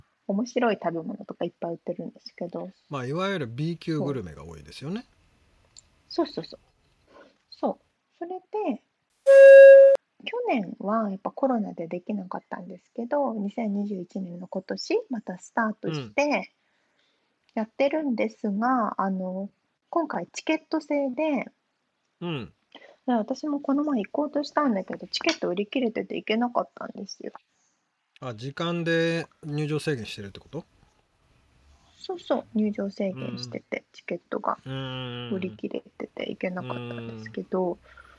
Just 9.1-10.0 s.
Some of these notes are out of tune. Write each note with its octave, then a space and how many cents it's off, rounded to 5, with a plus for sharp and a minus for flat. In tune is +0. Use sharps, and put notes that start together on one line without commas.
C#5 -25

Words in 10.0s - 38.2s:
去年はやっぱコロナでできなかったんですけど、2021年の今年、またスタートして やってるんですが、うん、あの、今回チケット制で、うん。私もこの前行こうとしたんだけど、チケット売り切れてて行けなかったんですよ。あ、時間で入場制限してるってこと？そうそう、入場制限してて、チケットが。売り切れてて行けなかったんですけど、